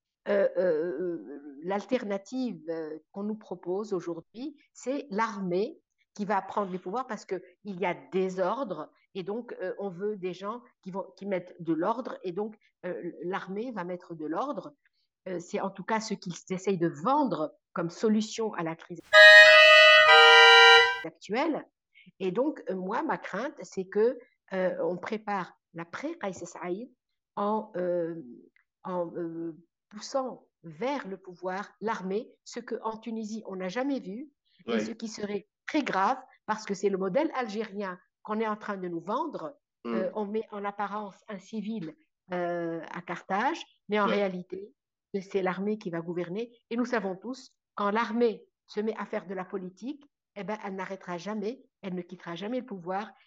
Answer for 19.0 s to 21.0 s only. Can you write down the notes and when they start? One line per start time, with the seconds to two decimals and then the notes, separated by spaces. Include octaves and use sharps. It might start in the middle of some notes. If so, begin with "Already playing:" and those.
19.13 D#5 G#5 B5 A#6
19.45 E5 F#6
20.07 A#4 G5 B5